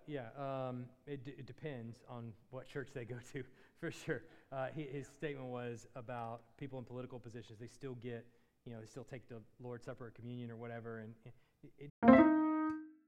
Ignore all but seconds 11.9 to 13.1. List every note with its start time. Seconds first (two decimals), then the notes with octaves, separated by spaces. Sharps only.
12.03 A#3
12.08 C4
12.13 E5
12.18 D#4